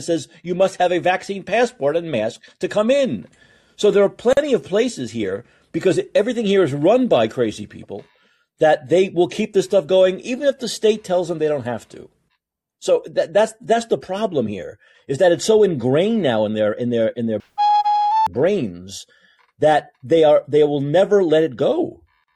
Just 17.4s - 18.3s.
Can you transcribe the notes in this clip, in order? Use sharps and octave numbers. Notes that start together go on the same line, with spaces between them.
G#5
G#5
A5